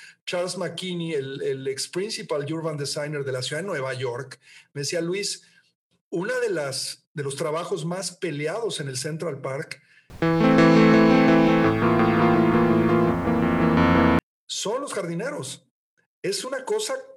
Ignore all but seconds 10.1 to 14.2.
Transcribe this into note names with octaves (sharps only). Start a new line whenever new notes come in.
E3
A3 C4
E3
A3 C4
E3
A3 C4
E3
A3 C4
A2
E3 A#3 F4
A2
E3 A#3 F4
A2
E3 A#3 F4
A2
E3 A#3 F4
F2
E3 A#3
F2
E3 A#3
F2
E3 A#3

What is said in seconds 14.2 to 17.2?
son los jardineros. Es una cosa,